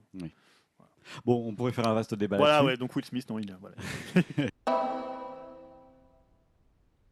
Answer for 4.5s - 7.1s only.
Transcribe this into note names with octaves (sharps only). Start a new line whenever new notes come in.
E3 C4 E4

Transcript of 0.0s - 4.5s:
euh. Oui. Bon, on pourrait faire un vaste débat Voilà, là-dessus. ouais, donc Will Smith, non, il voilà.